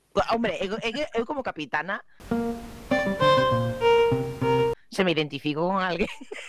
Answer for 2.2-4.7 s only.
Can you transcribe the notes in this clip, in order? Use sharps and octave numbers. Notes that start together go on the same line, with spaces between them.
A#3
C4 D5
G3
D3 C5
C3
A#2
A#4
C3
C3 A#4